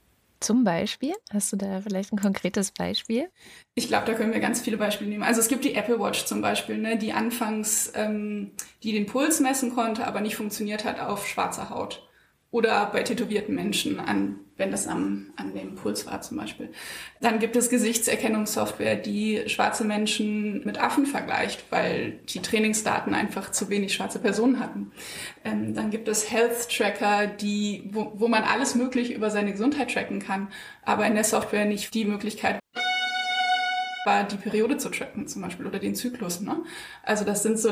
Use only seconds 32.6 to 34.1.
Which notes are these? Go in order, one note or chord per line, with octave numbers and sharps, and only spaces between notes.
F#5